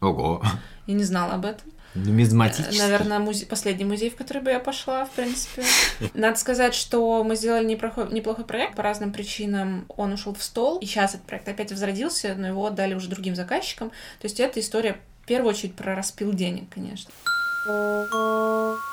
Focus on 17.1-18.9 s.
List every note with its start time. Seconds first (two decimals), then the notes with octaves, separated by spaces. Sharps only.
17.26 F6
17.67 G#3
18.12 A3 C#6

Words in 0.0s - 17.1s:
Ого. Я не знала об этом. Нумизматический. Наверное, музе- последний музей, в который бы я пошла, в принципе. Надо сказать, что мы сделали неплохой, неплохой проект. По разным причинам он ушел в стол. И сейчас этот проект опять возродился, но его отдали уже другим заказчикам. То есть это история в первую очередь про распил денег, конечно.